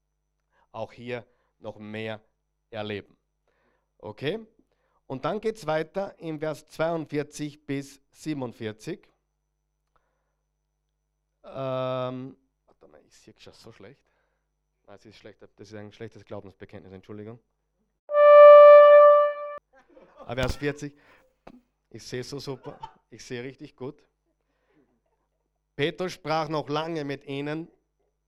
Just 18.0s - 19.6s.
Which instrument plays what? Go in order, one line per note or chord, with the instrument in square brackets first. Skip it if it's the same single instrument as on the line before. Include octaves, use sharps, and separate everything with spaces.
[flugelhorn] D5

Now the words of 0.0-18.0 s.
auch hier noch mehr erleben. Okay? Und dann geht es weiter im Vers 42 bis 47. Ähm, warte mal, ich sehe schon so schlecht. Nein, es ist schlecht, das ist ein schlechtes Glaubensbekenntnis, Entschuldigung.